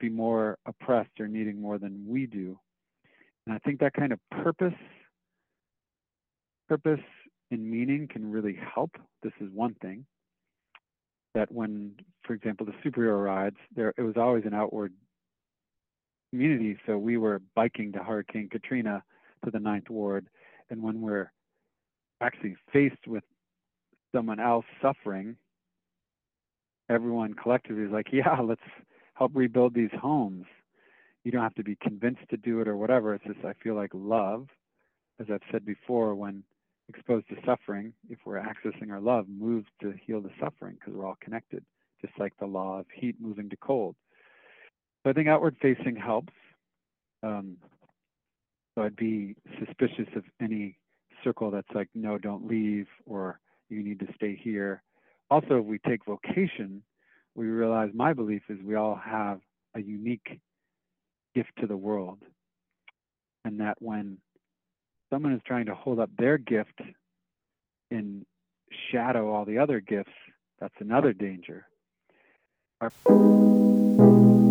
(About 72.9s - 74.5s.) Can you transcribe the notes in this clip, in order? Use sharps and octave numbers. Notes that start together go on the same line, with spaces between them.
G#3 B3 D#4 G4 B4
B2 G#3 B3 E4 G4